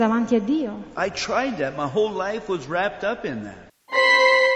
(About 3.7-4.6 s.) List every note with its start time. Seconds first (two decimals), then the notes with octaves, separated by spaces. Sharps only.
3.94 C5 B5 C6 B6 C7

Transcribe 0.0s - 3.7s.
davanti a Dio. I tried that. My whole life was wrapped up in that.